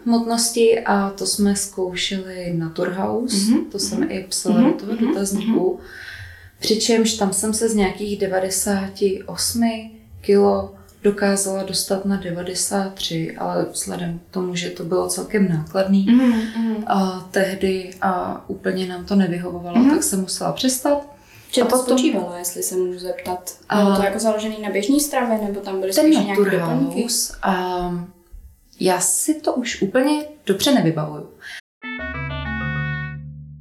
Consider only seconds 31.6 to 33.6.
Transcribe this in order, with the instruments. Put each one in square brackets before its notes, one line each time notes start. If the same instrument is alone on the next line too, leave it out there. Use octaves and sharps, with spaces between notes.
[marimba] B3 [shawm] A4
[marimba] D2 [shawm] F#4
[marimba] C#3 [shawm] E4
[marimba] D2 [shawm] D4
[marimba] A3 [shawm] F#4
[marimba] D3
D3